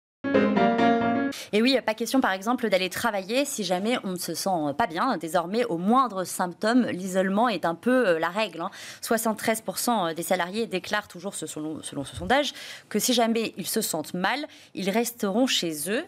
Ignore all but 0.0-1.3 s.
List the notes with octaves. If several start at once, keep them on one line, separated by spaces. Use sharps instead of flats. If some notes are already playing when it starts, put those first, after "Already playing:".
C#4
G#3 C4
G3 A#3
A#3 C#4
A#3 C#4
C#4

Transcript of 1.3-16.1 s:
Et oui, pas question par exemple d'aller travailler si jamais on ne se sent pas bien. Désormais, au moindre symptôme, l'isolement est un peu euh, la règle. hein. 73% des salariés déclarent toujours, selon, selon ce sondage, que si jamais ils se sentent mal, ils resteront chez eux.